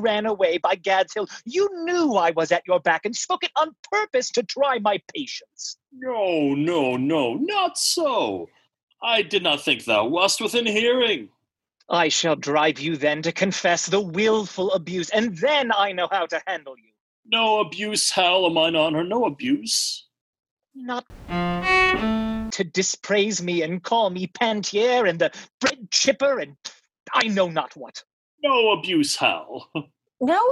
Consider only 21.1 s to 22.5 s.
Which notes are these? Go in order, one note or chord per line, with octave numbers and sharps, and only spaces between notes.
F3
F#4
A3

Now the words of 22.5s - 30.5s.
to dispraise me and call me pantler and the bread chipper and I know not what. No abuse, Hal. No